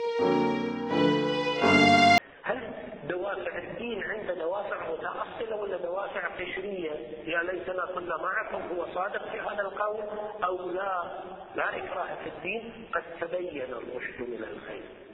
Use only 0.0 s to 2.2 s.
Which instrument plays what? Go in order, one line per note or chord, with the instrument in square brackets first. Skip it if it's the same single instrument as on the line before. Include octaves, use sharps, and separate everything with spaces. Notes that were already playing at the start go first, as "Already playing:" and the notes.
Already playing: [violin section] A#4
[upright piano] F2 D3 F#3 A#3
[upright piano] D2 D3 F3 [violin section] B4
[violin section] B4
[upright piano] G1 F#2 D3 G3 A#3 [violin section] F5